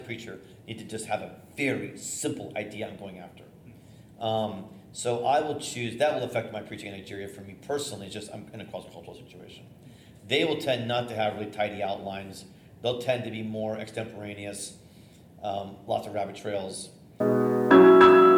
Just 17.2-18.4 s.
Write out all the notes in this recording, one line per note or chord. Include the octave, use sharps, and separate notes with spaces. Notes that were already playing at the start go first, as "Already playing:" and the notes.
Already playing: B2 G#3 B3 D#4
F#3 C#4 E4 E6 G#6
E6 G#6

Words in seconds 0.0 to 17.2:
preacher, need to just have a very simple idea I'm going after. Um, so I will choose, that will affect my preaching in Nigeria for me personally, just I'm in a cross cultural situation. They will tend not to have really tidy outlines, they'll tend to be more extemporaneous, um, lots of rabbit trails.